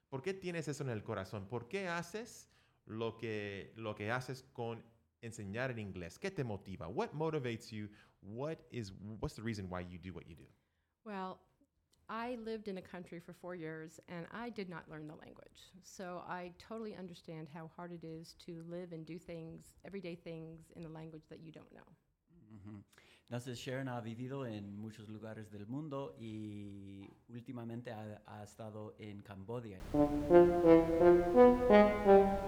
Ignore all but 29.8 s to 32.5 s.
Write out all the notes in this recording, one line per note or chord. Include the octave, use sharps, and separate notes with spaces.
D3
F3
E3
F3
B3
G#3
G3